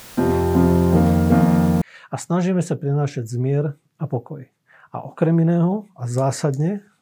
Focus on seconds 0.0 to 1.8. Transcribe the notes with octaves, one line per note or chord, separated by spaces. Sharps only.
F2 C3 F3 C4
F2 C3 F3 C4
F2 D#3 A#3
F2 D#3 A#3